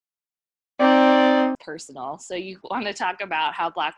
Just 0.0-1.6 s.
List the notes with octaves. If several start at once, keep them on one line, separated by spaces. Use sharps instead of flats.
C4 D#4 D5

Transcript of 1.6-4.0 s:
personal. So you want to talk about how Black